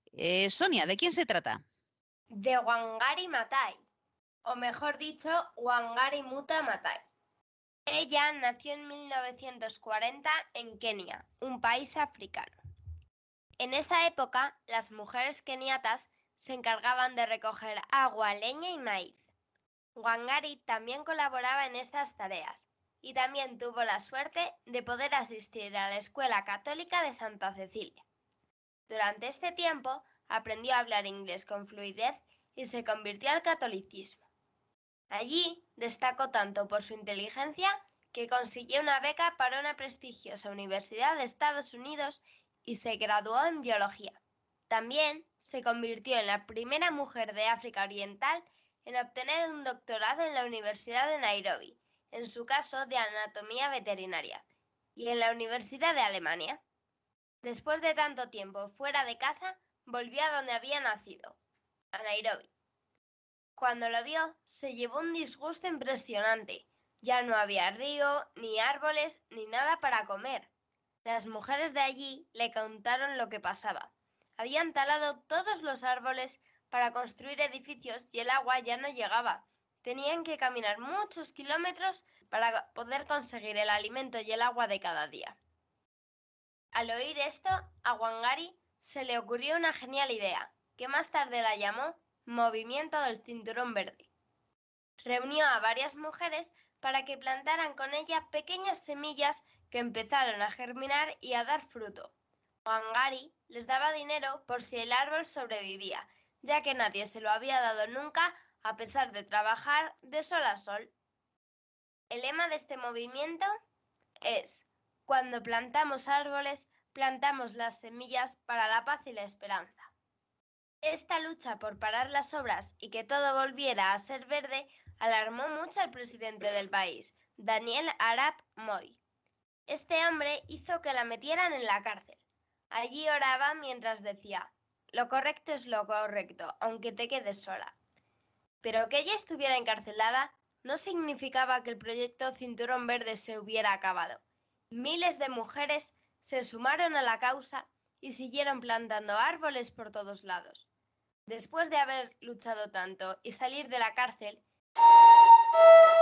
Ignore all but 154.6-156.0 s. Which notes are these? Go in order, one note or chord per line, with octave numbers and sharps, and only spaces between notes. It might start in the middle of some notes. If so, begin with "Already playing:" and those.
A#5
E5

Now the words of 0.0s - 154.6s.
Sonia, ¿de quién se trata? De Wangari Maathai, o mejor dicho, Wangari Muta Maathai. Ella nació en 1940 en Kenia, un país africano. En esa época, las mujeres keniatas se encargaban de recoger agua, leña y maíz. Wangari también colaboraba en estas tareas y también tuvo la suerte de poder asistir a la Escuela Católica de Santa Cecilia. Durante este tiempo aprendió a hablar inglés con fluidez y se convirtió al catolicismo. Allí destacó tanto por su inteligencia que consiguió una beca para una prestigiosa universidad de Estados Unidos y se graduó en biología. También se convirtió en la primera mujer de África Oriental en obtener un doctorado en la Universidad de Nairobi, en su caso de anatomía veterinaria, y en la Universidad de Alemania. Después de tanto tiempo fuera de casa, volvió a donde había nacido, a Nairobi. Cuando lo vio, se llevó un disgusto impresionante. Ya no había río, ni árboles, ni nada para comer. Las mujeres de allí le contaron lo que pasaba. Habían talado todos los árboles para construir edificios y el agua ya no llegaba. Tenían que caminar muchos kilómetros para poder conseguir el alimento y el agua de cada día. Al oír esto, a Wangari se le ocurrió una genial idea. que más tarde la llamó Movimiento del Cinturón Verde. Reunió a varias mujeres para que plantaran con ella pequeñas semillas que empezaron a germinar y a dar fruto. Wangari les daba dinero por si el árbol sobrevivía, ya que nadie se lo había dado nunca a pesar de trabajar de sol a sol. El lema de este movimiento es, cuando plantamos árboles, plantamos las semillas para la paz y la esperanza. Esta lucha por parar las obras y que todo volviera a ser verde alarmó mucho al presidente del país, Daniel Arap Moi. Este hombre hizo que la metieran en la cárcel. Allí oraba mientras decía, lo correcto es lo correcto, aunque te quedes sola. Pero que ella estuviera encarcelada no significaba que el proyecto Cinturón Verde se hubiera acabado. Miles de mujeres se sumaron a la causa y siguieron plantando árboles por todos lados. Después de haber luchado tanto y salir de la cárcel,